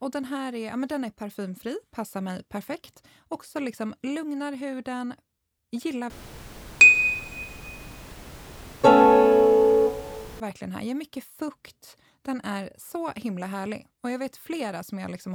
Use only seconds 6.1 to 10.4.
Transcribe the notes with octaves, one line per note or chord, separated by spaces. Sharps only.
D#7
A3 B3 C#4 A4 C#5